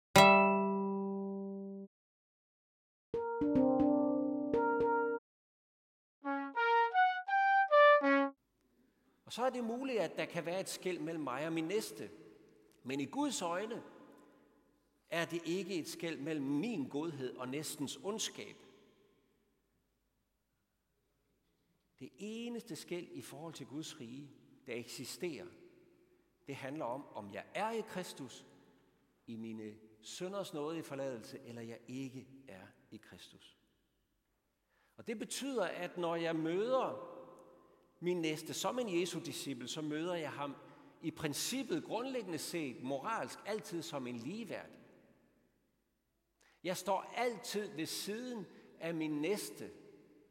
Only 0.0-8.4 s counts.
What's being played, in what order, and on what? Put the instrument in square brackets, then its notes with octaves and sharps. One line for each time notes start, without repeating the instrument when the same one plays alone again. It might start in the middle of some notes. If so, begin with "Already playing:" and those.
[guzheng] G3 E5
[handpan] A#4
D4
C4
D4
A#4
A#4
[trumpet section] C#4
A#4
F#5
G5
D5
C#4